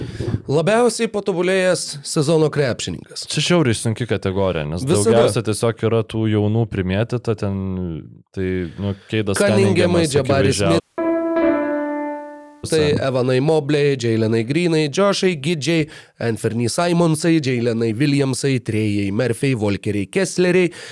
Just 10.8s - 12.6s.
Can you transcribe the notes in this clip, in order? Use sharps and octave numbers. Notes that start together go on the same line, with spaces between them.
E4
E4
D4